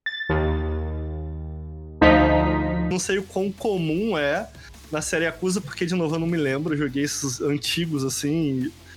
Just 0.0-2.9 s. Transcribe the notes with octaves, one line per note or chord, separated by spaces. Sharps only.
A6
D#2
D2 F3 D#4 B6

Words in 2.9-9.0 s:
não sei o quão comum é na série Acusa, porque, de novo, eu não me lembro. Eu joguei esses antigos, assim,